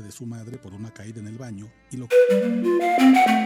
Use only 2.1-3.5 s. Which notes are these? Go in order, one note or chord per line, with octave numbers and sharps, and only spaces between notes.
B4
G3
A#3
F4
F5
C4
F#5
A3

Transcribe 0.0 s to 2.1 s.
de su madre por una caída en el baño y lo